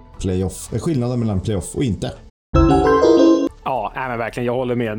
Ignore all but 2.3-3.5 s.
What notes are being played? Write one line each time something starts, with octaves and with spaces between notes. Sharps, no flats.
G#1 D#2 C#3 E4 C5 E6
C#4 G4 F#5 G#5
A4 B4 B5 C6 G6
E4 F4 G#4 A#4 B4 D#5
C#4 E4 C5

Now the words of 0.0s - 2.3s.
playoff. Eh, skillnaden mellan playoff och inte.